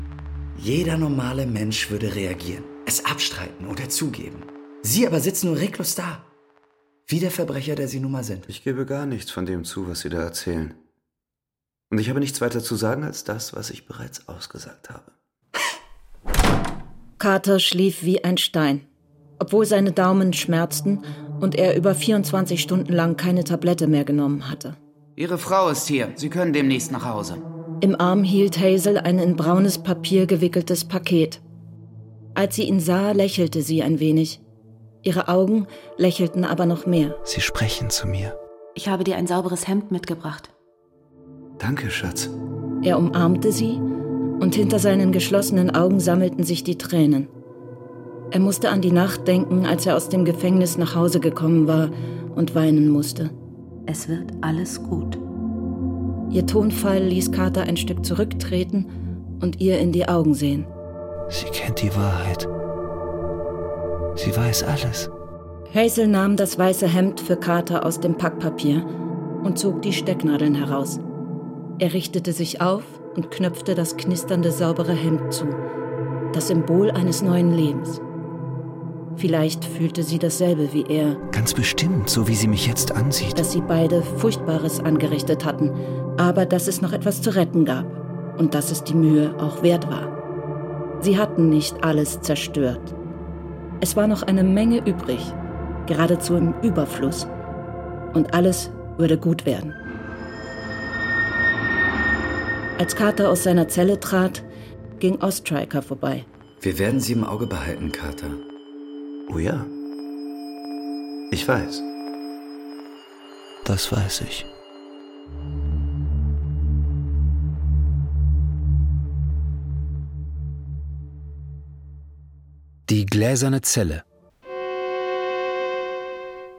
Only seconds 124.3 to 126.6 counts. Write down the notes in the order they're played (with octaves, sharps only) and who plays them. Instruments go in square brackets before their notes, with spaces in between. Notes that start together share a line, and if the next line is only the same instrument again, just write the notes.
[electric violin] F#4 C5